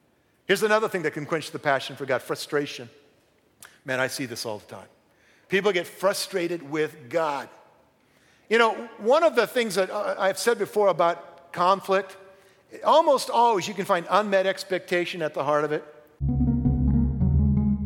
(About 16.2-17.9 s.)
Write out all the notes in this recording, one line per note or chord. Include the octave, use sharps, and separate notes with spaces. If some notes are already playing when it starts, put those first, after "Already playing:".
Already playing: C#2 C#3
B3
B3
A#3
C#2 C#3 B3
G#3
A#3
D#2 C#3 F#3
G#3
G#3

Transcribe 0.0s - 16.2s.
Here's another thing that can quench the passion for God frustration. Man, I see this all the time. People get frustrated with God. You know, one of the things that uh, I've said before about conflict, almost always you can find unmet expectation at the heart of it.